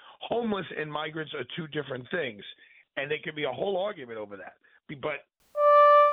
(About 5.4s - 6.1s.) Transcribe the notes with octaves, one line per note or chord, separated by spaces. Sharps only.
D5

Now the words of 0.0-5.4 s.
homeless and migrants are two different things, and there could be a whole argument over that. But